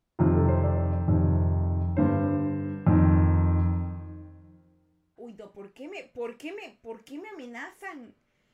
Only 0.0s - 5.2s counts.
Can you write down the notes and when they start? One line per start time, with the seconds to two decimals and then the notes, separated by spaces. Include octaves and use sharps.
0.19 F2 C3 D#3 F4
0.34 A4
0.49 C5
0.63 D5
1.08 F2 C3 D#3
1.97 G2 D3 C5
2.87 F2 D#3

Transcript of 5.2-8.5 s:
Uy, no, ¿por qué me, por qué me, por qué me amenazan?